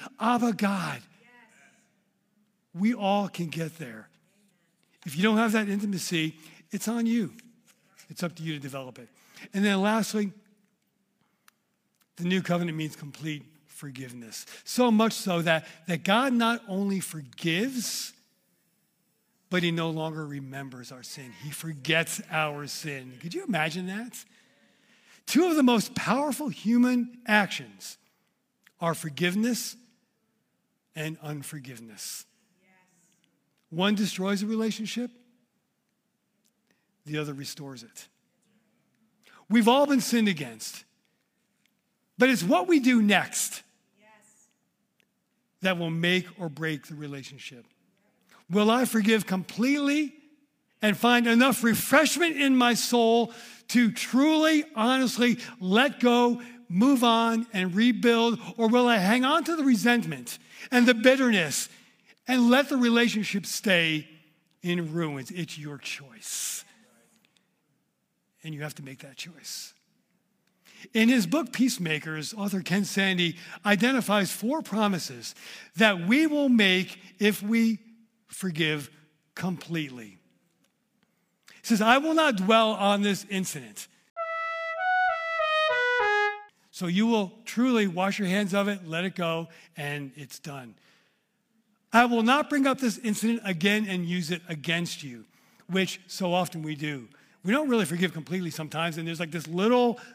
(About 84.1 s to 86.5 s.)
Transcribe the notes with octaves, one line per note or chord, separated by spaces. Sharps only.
E5
F#5
E5
D#5
B4
G#4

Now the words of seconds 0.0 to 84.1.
Abba God. We all can get there. If you don't have that intimacy, it's on you. It's up to you to develop it. And then lastly, the new covenant means complete forgiveness. So much so that, that God not only forgives, but he no longer remembers our sin. He forgets our sin. Could you imagine that? Two of the most powerful human actions are forgiveness and unforgiveness. One destroys a relationship, the other restores it. We've all been sinned against, but it's what we do next that will make or break the relationship. Will I forgive completely and find enough refreshment in my soul to truly, honestly let go move on and rebuild, or will I hang on to the resentment and the bitterness and let the relationship stay in ruins? It's your choice. And you have to make that choice. In his book, Peacemakers, author Ken Sande identifies four promises that we will make if we forgive completely. He says, I will not dwell on this incident.